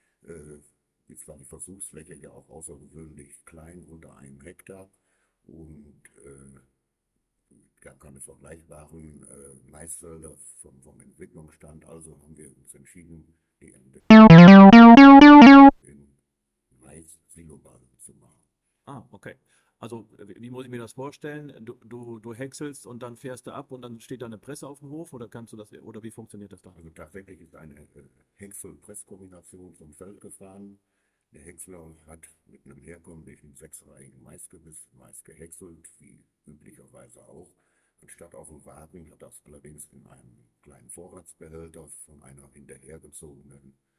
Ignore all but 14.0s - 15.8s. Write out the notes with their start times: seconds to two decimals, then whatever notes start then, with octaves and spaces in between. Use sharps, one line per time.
14.10 A3
14.30 E3
14.38 F3
14.48 G3
14.73 A#3
14.97 C#4
15.21 D4
15.42 A#3
15.47 C#4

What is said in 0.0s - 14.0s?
Äh, jetzt war die Versuchsfläche ja auch außergewöhnlich klein, unter einem Hektar. Und äh, gab keine vergleichbaren äh, Maisfelder vom, vom Entwicklungsstand, also haben wir uns entschieden, die Ernte